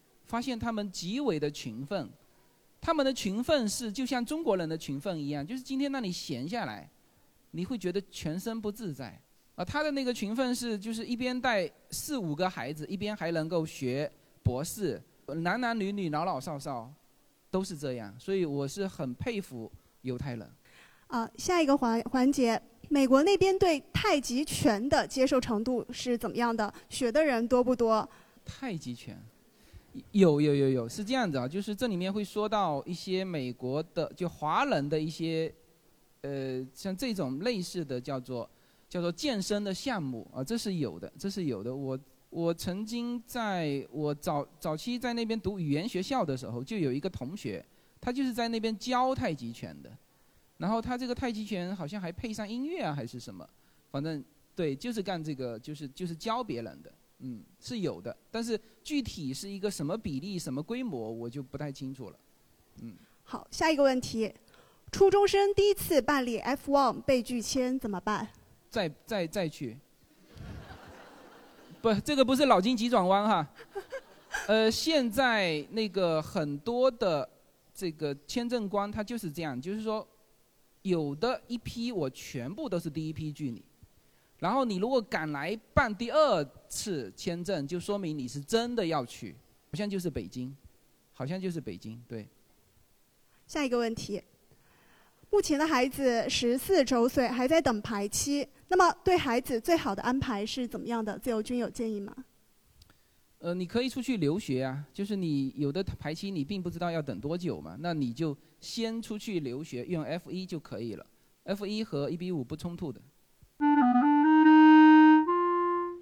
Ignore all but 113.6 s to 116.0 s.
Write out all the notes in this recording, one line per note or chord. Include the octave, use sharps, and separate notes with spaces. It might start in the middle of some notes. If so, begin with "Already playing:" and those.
D4
D4
B3
B3
D4
D#4
D#4
F4